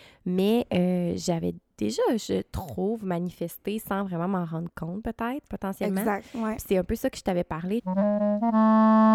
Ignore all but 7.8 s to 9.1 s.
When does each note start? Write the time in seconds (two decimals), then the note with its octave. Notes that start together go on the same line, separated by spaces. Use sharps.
7.86 F#3
7.95 G3
8.02 G#3
8.19 G#3
8.41 A#3
8.51 A3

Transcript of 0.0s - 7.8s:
mais euh, j'avais déjà, je trouve, manifesté sans vraiment m'en rendre compte, peut-être, potentiellement. Exact, ouais. Puis c'est un peu ça que je t'avais parlé.